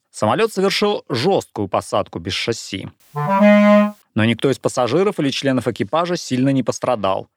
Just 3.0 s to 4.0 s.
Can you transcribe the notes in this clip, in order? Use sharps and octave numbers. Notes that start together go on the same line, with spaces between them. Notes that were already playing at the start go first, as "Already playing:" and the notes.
D3
G3
G#3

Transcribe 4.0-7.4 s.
Но никто из пассажиров или членов экипажа сильно не пострадал.